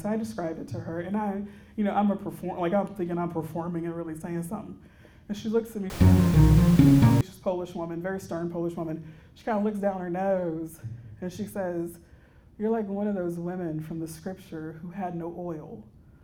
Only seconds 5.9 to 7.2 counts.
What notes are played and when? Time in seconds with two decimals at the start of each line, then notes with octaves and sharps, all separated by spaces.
6.00 F#2 F#3
6.17 F3
6.34 B1 A#2 D#3
6.57 F3
6.79 C#3 C#4
7.02 A#2 C#3 A#3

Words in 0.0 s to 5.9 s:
so I described it to her, and I, you know, I'm a perform, like I'm thinking I'm performing and really saying something. And she looks at me.